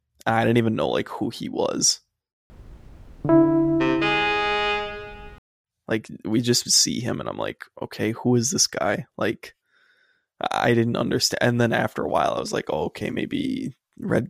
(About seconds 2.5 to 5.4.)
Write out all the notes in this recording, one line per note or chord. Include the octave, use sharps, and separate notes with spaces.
D3 E4
C3
G#3 G#4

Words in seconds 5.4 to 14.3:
Like we just see him and I'm like, okay, who is this guy? Like I didn't understand and then after a while I was like, oh, okay, maybe Red